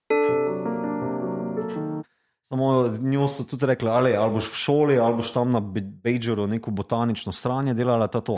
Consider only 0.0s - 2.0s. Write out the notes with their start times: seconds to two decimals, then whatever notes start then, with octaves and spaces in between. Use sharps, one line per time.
0.10 D4 A4
0.28 C3
0.47 F#3
0.65 A#3
0.84 D4
1.01 C3
1.20 F#3
1.39 A#3
1.57 A4
1.76 D#3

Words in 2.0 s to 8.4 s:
Samo njo so tudi rekli, ali, ali boš v šoli, ali boš tam na Be- Bejžeru neko botanično stranje delala, to, to.